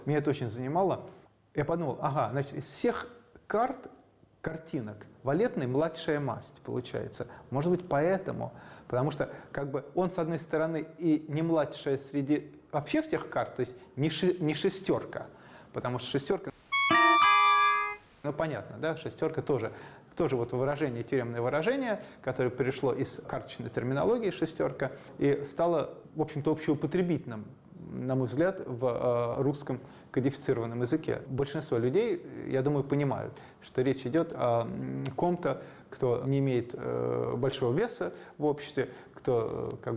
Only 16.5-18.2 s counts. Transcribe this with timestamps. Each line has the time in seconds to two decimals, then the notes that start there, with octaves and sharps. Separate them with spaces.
16.72 C#6
16.91 E4 F4 A#5 D6
17.22 G#4 B5 D#6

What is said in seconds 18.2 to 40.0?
ну понятно, да, шестерка тоже, тоже вот выражение, тюремное выражение, которое пришло из карточной терминологии шестерка и стало, в общем-то, общеупотребительным на мой взгляд, в э, русском кодифицированном языке. Большинство людей, я думаю, понимают, что речь идет о ком-то, кто не имеет э, большого веса в обществе, кто э, как